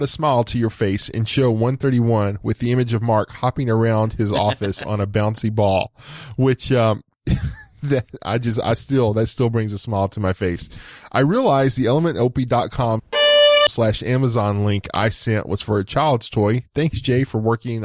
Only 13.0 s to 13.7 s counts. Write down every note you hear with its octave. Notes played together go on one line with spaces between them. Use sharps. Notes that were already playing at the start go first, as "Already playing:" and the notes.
D5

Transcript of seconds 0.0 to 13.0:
a smile to your face in show 131 with the image of Mark hopping around his office on a bouncy ball, which, um, that I just, I still, that still brings a smile to my face. I realized the elementop.com